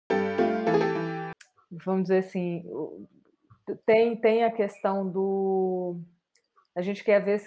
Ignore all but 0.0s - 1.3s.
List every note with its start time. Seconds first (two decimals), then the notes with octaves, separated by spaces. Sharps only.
0.10 G2 G4 A4
0.38 A3 F4 G4
0.67 E3 A4
0.74 G#4
0.81 G4 A4
0.95 E3